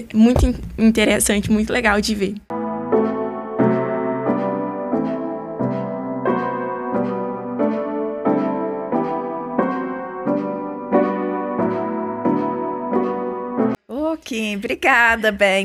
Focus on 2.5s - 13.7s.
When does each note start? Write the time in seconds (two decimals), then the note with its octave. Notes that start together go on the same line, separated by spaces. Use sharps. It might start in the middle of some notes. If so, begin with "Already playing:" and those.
Already playing: A2 E3 B3
2.92 A3 C4 F#4 A4
3.59 C3 F#3 A3 C4
4.26 G3 B3 D4 G4
4.92 E3 A3 C4 E4
5.59 C3 G3 B3
6.25 F#3 B3 F#4 C5
6.92 B2 G3 B3
7.59 A3 D4 A4
8.25 D3 G3 C4 E4 A4
8.92 E3 B3 E4 G4
9.58 F#3 C4 F#4 C5
10.25 D3 G3 B3 D4
10.91 G3 B3 D4 F#4
11.58 A2 F#3 B3 E4
12.25 D3 F#3 B3 E4
12.91 G3 B3 F#4
13.57 B2 A3 C4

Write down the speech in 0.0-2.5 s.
muito interessante, muito legal de ver.